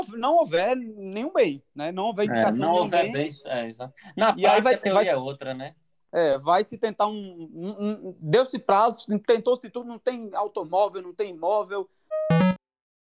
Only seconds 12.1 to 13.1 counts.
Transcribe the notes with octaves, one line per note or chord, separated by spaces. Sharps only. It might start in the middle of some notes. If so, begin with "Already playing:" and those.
Already playing: D#5
E3
F#3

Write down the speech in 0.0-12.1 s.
não houver nenhum bem, né? Não houver é, indicação é, não houver bem. é, exato. Na e aí vai, a teoria vai, é outra, né? É, vai se tentar um, um, um deu-se prazo, tentou-se tudo, não tem automóvel, não tem imóvel,